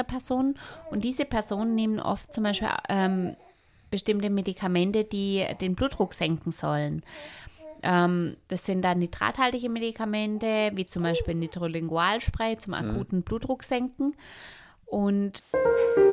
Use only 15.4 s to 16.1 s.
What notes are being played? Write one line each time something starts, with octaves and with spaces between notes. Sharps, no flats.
C5
A#4
G4